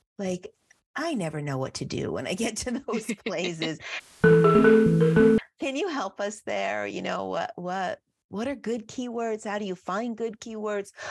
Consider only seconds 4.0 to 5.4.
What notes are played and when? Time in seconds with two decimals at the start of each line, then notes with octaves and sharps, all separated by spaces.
4.23 E3 A4
4.44 G#4
4.55 A3 C4 G#4
4.64 A4
4.86 E3
5.00 A#4
5.16 A3 C4 A4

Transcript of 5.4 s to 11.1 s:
Can you help us there? You know what what what are good keywords? How do you find good keywords?